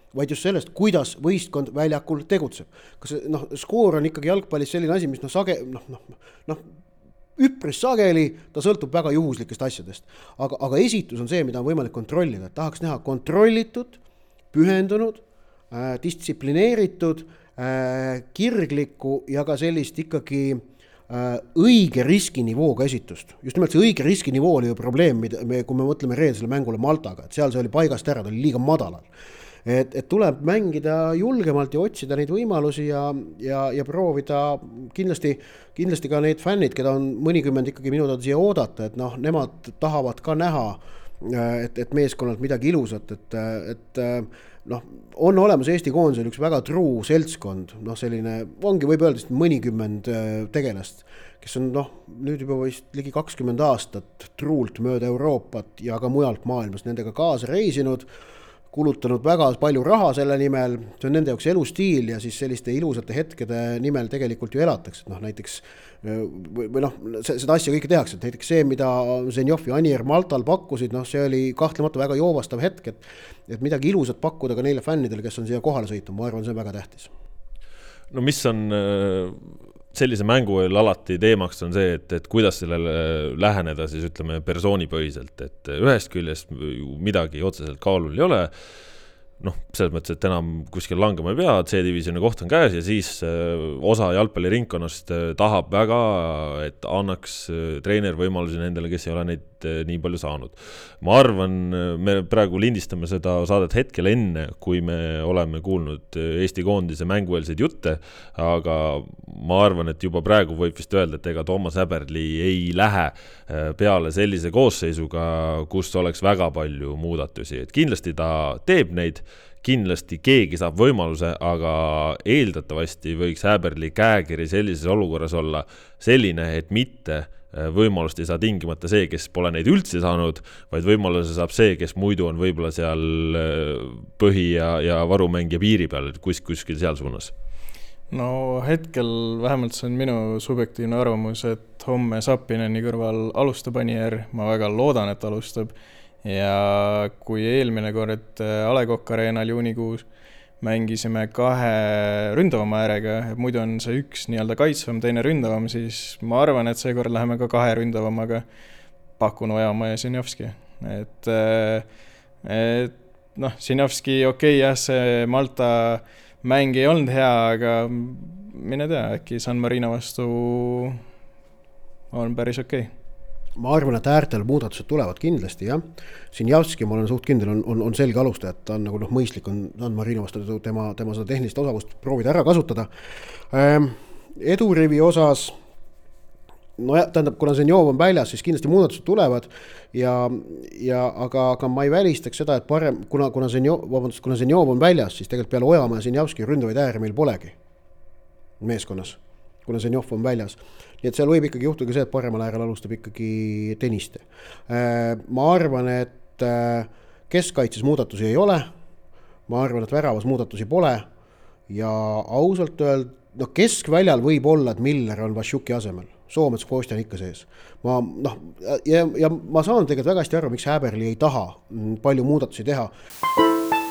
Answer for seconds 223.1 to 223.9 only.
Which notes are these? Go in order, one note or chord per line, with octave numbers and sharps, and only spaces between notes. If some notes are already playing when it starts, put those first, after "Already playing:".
C6
E4 A4 C5 B5
A5